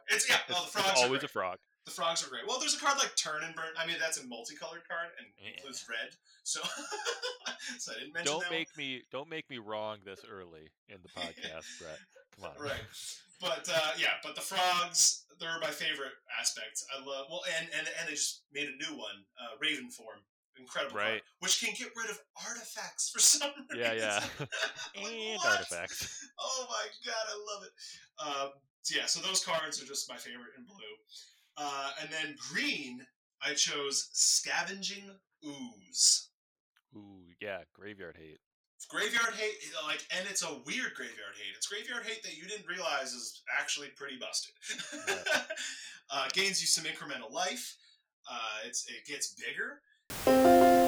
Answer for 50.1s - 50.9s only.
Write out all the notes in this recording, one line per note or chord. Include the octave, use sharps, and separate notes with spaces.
C4
F4
F4